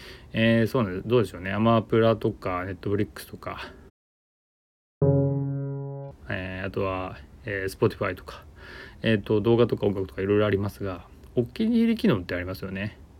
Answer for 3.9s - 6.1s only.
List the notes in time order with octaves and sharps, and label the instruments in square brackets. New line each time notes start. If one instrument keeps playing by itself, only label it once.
[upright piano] C#3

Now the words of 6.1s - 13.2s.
えーあとは、えー Spotify とか、えーと動画とか音楽とかいろいろありますがお気に入り機能ってありますよね。